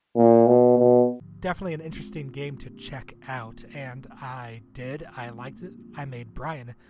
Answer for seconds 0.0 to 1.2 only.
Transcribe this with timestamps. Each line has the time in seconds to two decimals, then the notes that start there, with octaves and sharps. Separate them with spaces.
0.16 A#2
0.47 B2
0.78 B2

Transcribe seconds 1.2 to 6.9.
definitely an interesting game to check out, and I did. I liked it. I made Bryan